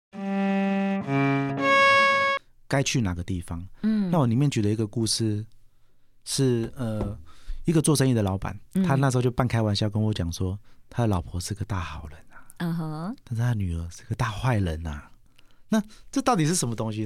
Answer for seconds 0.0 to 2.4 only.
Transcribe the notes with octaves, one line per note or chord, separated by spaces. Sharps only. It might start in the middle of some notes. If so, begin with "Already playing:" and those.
G3
C#3
C#5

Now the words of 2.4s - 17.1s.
该去哪个地方。嗯，那我里面举了一个故事，是呃。一个做生意的老板，他那时候就半开玩笑跟我讲说，他的老婆是个大好人啊，嗯哼，但是他女儿是个大坏人啊。那这到底是什么东西？